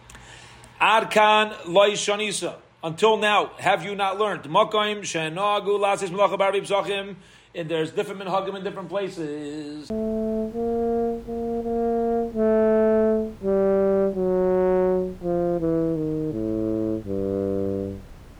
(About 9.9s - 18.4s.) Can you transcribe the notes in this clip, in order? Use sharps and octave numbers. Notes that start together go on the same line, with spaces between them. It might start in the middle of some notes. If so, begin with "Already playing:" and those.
Already playing: A3
A#3
A#3
A#3
A3
G3
F#3
F3
E3
D#3
A2
G2